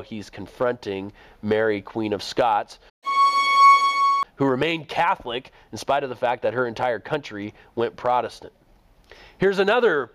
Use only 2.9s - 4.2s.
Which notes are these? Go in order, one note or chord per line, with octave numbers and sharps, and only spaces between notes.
C#6